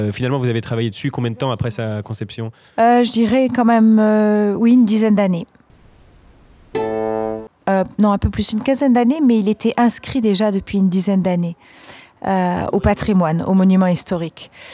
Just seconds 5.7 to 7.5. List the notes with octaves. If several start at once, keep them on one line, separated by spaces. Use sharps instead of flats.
A2 A4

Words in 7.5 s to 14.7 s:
Euh, non, un peu plus, une quinzaine d'années, mais il était inscrit déjà depuis une dizaine d'années. Euh, au patrimoine, au monument historique.